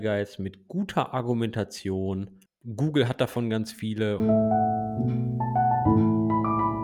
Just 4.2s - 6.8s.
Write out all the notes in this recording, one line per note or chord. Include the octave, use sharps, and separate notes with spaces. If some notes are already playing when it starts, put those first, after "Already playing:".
Already playing: A2 A3
E5
F#5
B2 A3
A5
F#5
A5
A2 E3 A3 B5
B5
D6
B5